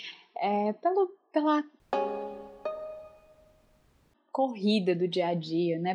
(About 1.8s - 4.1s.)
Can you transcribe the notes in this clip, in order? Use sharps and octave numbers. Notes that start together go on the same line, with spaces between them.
G3 G#3 C#4
D#5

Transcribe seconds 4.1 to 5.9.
corrida do dia a dia, né?